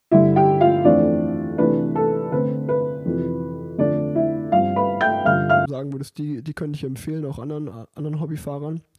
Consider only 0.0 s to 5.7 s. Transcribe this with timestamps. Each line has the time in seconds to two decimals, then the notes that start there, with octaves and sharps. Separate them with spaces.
0.11 G2 D3 G3 E4 E5
0.36 G4 G5
0.60 F4 F5
0.85 F2 E3 A3 C4 D4 D5
1.58 C3 E3 A3 D4 B4
1.96 A4
2.32 D3 A3 C4 B4
2.69 B4
3.05 F2 C3 E3
3.78 F2 D3 A3 D4 D5
4.15 E4 E5
4.52 G2 F3 C4 F4 F5
4.76 B4 B5
5.01 G5 G6
5.25 G2 D3 F3 F5 F6
5.49 F5 F6